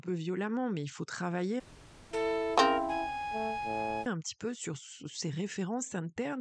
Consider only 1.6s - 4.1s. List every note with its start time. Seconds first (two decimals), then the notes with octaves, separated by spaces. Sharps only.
2.13 E4 A4
2.57 C#3 C4 A#4
2.89 G#5
3.33 A3
3.65 A2